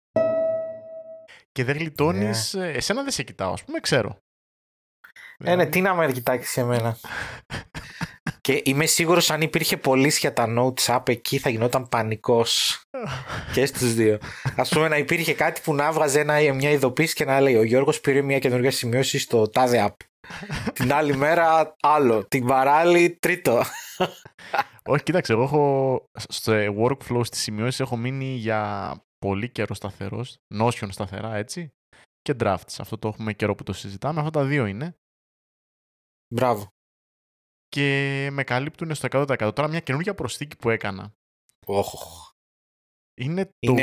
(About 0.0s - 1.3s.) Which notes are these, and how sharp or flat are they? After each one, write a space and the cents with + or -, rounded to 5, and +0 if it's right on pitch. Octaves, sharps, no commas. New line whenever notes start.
E5 -30